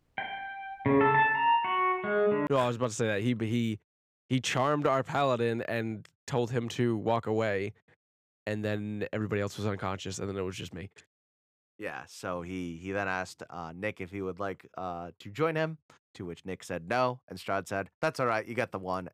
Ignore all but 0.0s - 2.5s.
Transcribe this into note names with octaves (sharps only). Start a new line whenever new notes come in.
G5
C#3
A4
A5
A#5
F#4
G#3
D3